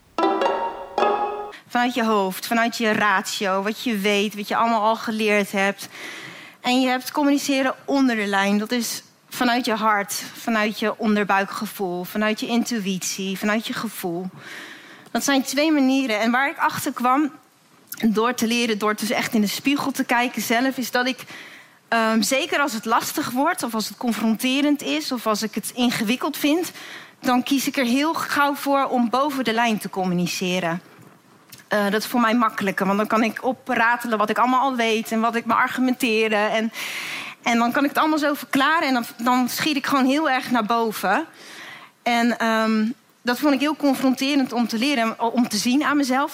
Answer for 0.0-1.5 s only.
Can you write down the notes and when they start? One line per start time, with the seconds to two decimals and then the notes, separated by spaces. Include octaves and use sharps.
0.18 E4 G4
0.41 C#5 A#5
0.98 G#4 C#5 G#5